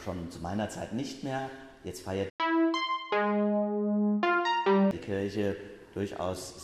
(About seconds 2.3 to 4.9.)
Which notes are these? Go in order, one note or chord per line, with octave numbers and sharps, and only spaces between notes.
E4
C6
G#3
F4
A#5
G3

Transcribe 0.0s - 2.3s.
schon zu meiner Zeit nicht mehr, jetzt feiert